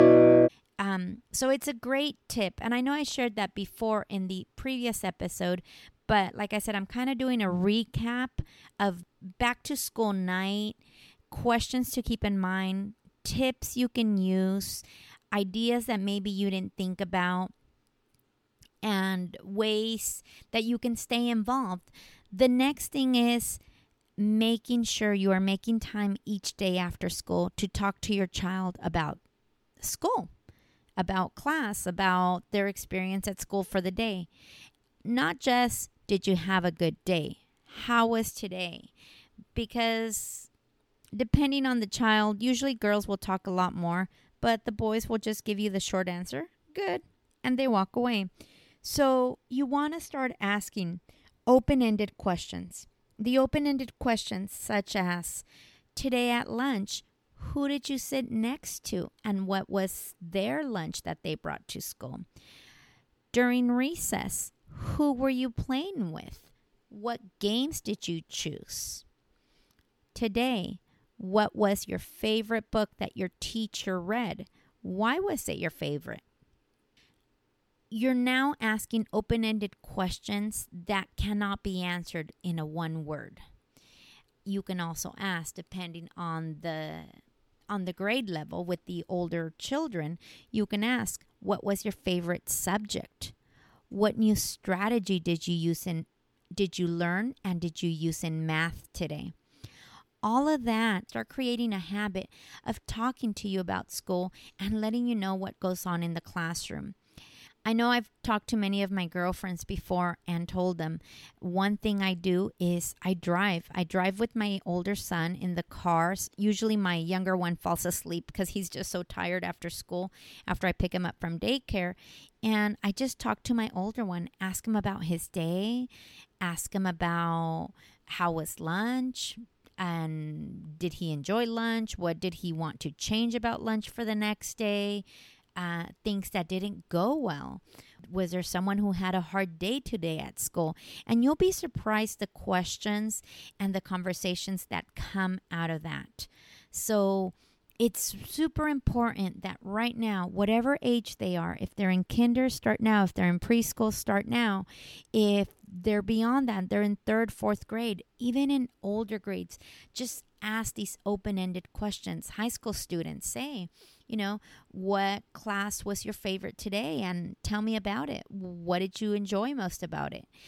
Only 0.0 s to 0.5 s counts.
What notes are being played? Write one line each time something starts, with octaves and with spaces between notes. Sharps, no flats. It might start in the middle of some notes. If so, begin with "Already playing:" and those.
Already playing: B2 F#3 B3 D4 E4 D5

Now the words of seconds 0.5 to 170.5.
Um, so it's a great tip. And I know I shared that before in the previous episode, but like I said, I'm kind of doing a recap of back to school night, questions to keep in mind, tips you can use ideas that maybe you didn't think about, and ways that you can stay involved. The next thing is making sure you are making time each day after school to talk to your child about school, about class, about their experience at school for the day. Not just, did you have a good day? How was today? Because depending on the child, usually girls will talk a lot more, but the boys will just give you the short answer good, and they walk away. So you want to start asking open ended questions. The open ended questions, such as today at lunch, who did you sit next to and what was their lunch that they brought to school? During recess, who were you playing with? What games did you choose? Today, what was your favorite book that your teacher read? Why was it your favorite? You're now asking open ended questions that cannot be answered in a one word. You can also ask, depending on the on the grade level with the older children, you can ask, what was your favorite subject? What new strategy did you use in did you learn and did you use in math today? All of that, start creating a habit of talking to you about school and letting you know what goes on in the classroom. I know I've talked to many of my girlfriends before and told them one thing I do is I drive. I drive with my older son in the cars. Usually my younger one falls asleep because he's just so tired after school after I pick him up from daycare. And I just talk to my older one, ask him about his day, ask him about how was lunch, and did he enjoy lunch? What did he want to change about lunch for the next day? Uh, things that didn't go well? Was there someone who had a hard day today at school? And you'll be surprised the questions and the conversations that come out of that. So, it's super important that right now, whatever age they are, if they're in kinder, start now. If they're in preschool, start now. If they're beyond that, they're in third, fourth grade, even in older grades, just ask these open ended questions. High school students say, you know, what class was your favorite today? And tell me about it. What did you enjoy most about it?